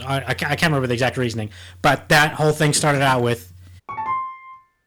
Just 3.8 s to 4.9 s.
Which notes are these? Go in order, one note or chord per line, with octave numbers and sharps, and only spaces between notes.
C#6
A5
C6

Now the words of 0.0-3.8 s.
I, I, I can't remember the exact reasoning, but that whole thing started out with